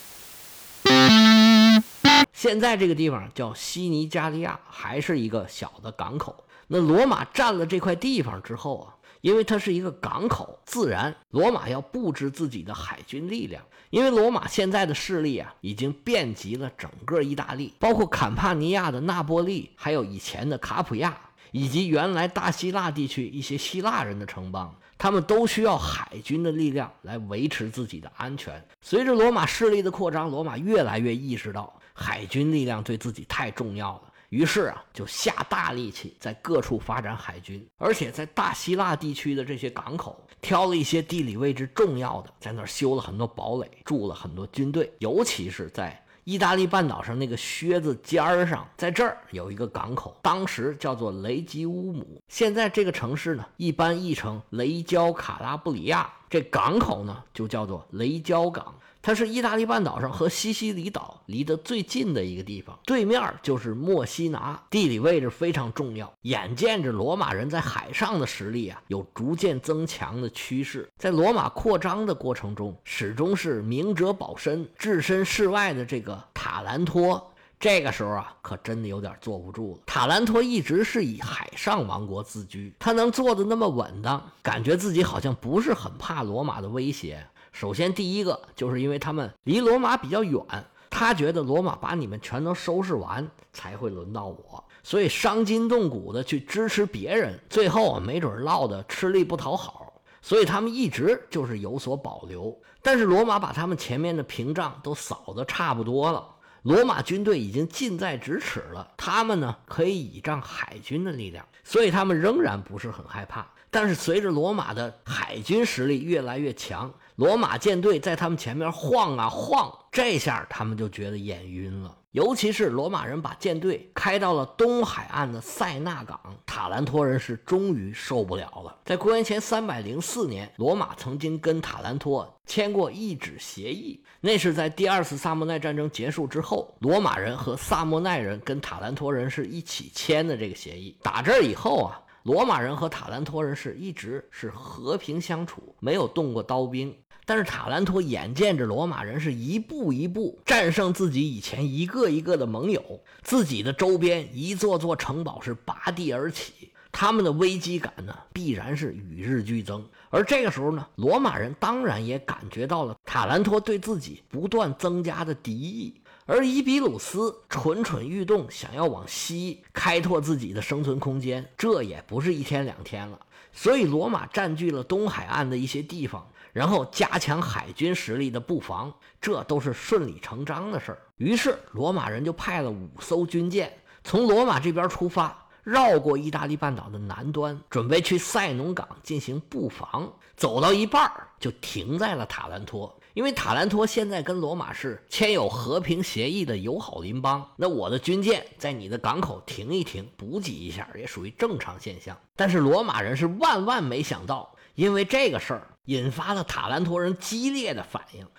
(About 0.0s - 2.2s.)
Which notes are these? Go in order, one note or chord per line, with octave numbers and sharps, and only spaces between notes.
C4 G4
A3
C#4 A5